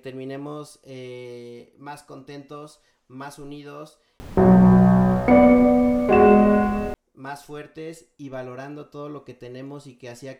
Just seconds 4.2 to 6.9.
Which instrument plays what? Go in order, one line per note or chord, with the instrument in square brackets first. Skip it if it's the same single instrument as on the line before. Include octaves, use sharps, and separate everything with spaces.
[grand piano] B1 [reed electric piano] F#3
[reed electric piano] B3 D5 [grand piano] C#7
[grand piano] G#3 F#4 E7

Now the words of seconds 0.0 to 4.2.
terminemos eh, más contentos, más unidos,